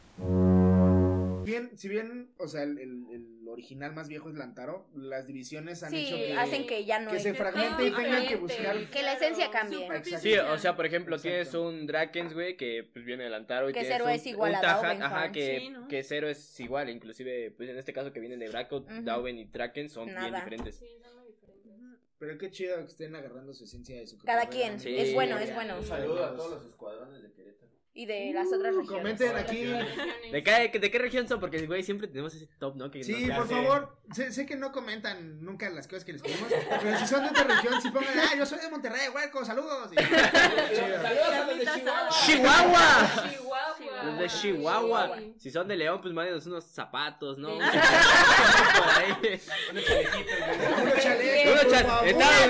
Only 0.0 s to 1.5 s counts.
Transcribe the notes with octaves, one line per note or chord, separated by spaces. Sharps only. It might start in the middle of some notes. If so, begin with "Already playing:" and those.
F#2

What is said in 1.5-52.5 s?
bien, si bien, o sea, el, el- el original más viejo es Lantaro, las divisiones han Sí, hecho que, hacen que ya no que es se fragmente y tengan que buscar. Que la esencia cambie. Sí, o sea, por ejemplo, Exacto. tienes un Drakens, güey, que pues viene de Lantaro y Que Zero un, es igual un a Dauben, ajá, que, Sí, ¿no? que Zero es igual, inclusive, pues en este caso que vienen de Braco, Ujú. Dauben y Drakens son bien Nada. diferentes. Sí, son muy diferentes. Pero qué chido que estén agarrando su esencia de su Cada quien. Sí. es bueno, es bueno. Un saludo a todos los escuadrones de Querétaro. Y de las otras Uh, regiones. comenten aquí. ¿De qué, ¿De qué región son? Porque, güey, siempre tenemos ese top, ¿no? Que Sí, por hace- favor, sé, sé que no comentan nunca las cosas que les pedimos, pero si son de otra región, si pongan, ah, yo soy de Monterrey, hueco, saludos. Y-. Saludos de Chihuahua. ¡Chihuahua! Chihuahua. Los de Chihuahua. Si son de León, pues mándenos unos zapatos, ¿no? Unos chalequitos. Unos chalecos, Unos por cha- favor. Estaba Unas